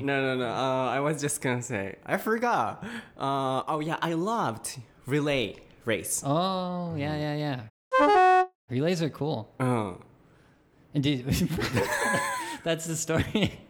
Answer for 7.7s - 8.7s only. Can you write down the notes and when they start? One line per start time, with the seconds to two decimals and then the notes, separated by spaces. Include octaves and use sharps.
7.93 C5
8.00 D4
8.07 G#4
8.14 F#4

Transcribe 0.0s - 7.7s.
no, no, no. Uh, I was just gonna say. I forgot. Uh, oh, yeah. I loved relay race. Oh, yeah, yeah, yeah.